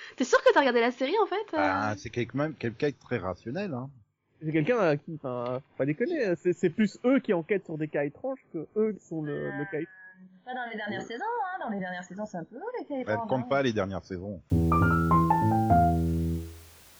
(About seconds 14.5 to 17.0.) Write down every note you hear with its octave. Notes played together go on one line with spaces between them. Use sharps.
E2
D6
E2 F6
E6
E3 C6
A5
A2
G5
E2 F5